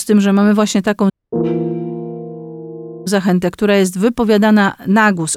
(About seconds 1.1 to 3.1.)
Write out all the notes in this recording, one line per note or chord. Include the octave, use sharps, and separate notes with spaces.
E3 A#3 F4 A#4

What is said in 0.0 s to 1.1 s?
z tym, że mamy właśnie taką